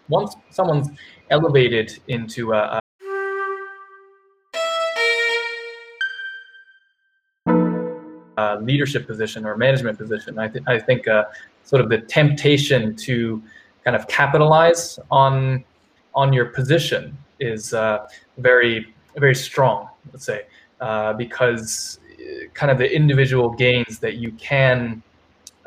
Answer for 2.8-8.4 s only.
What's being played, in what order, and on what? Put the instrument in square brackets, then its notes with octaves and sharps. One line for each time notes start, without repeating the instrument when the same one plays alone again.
[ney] G4
[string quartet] E5
A#4
[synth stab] G6
F3 A#3 D#4 A4 B4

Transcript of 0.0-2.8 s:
Once someone's elevated into a,